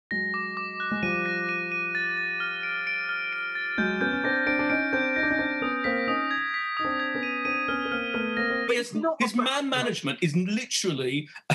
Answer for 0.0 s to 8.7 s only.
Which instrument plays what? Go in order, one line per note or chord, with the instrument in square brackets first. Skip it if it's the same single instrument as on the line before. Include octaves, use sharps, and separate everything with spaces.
[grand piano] F#3 G#3 [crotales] A#6
[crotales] D6
D6
F#6
[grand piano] G#3
[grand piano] F3 G3 [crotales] D#7
[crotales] A#6
D#7
D#7
A6
A6
F6
D7
D7
F6
D7
A6
[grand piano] F#3 G#3 [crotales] G6
[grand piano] B3 C#4 [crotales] G6
[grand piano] C#4
[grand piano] C4 D4 [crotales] A#6
[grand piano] C4 D4 [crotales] D7
[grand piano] D4
[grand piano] C#4 D#4 [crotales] D7
[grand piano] C4 D4 [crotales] G6
[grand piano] D#4 [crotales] A#6
[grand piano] D4
C#4 D#4
[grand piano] C4 D4 [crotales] G6
[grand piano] B3 C#4 [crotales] D#6
[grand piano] A#3 C4 [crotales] B6
[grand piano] C#4 D#4 [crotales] D#6
[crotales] G#6
B6
[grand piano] D#4 [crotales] D#6
[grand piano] C4 D4
[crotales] G#6
[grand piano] B3 C#4
[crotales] D#7
[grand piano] C4 D4 [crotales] D#7
[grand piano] B3 C#4 [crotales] F6
[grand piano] B3
[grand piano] A#3 C4 [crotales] F6
[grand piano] A3 B3 [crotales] F6
[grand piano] A#3 C4 [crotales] A#6
[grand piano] C4